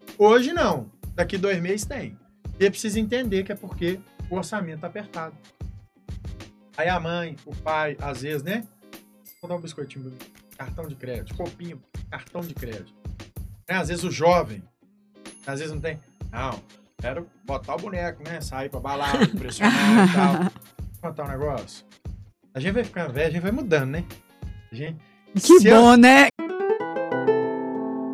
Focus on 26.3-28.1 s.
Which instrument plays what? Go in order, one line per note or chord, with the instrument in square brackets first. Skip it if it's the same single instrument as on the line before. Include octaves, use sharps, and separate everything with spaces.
[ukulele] E4
F#4
G4
A4
[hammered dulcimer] E3 [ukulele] B4
[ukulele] C5
[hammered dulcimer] C3 [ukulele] B4
[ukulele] A4
[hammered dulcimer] C3
A3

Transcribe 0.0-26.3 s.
Hoje não. Daqui dois meses tem. E precisa entender que é porque o orçamento tá apertado. Aí a mãe, o pai, às vezes, né? Vou dar um biscoitinho cartão de crédito, copinho, cartão de crédito. É, às vezes o jovem, às vezes não tem. Não, quero botar o boneco, né? Sair pra balada, pressionar e tal. Vou contar um negócio. A gente vai ficando velho, a gente vai mudando, né? A gente. Que bom, eu, né?